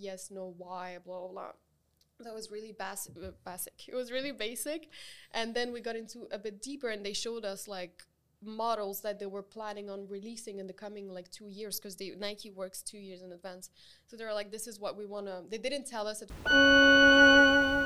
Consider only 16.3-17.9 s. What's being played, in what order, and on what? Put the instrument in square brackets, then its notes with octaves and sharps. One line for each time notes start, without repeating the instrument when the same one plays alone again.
[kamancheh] C#4 F#6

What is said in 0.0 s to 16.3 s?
Yes, no, why? Blah, blah, blah. That was really bas- uh, basic. It was really basic. And then we got into a bit deeper and they showed us like models that they were planning on releasing in the coming like two years because Nike works two years in advance. So they were like, this is what we want to, they didn't tell us at